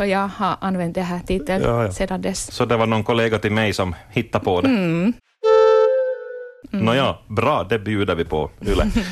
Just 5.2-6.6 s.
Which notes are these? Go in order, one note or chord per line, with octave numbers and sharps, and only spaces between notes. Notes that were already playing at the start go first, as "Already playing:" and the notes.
A4 C5
B4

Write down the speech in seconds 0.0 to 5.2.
jag har använt det här titeln Ja, ja. sedan dess. Så det var någon kollega till mig som hittade på det. Mm,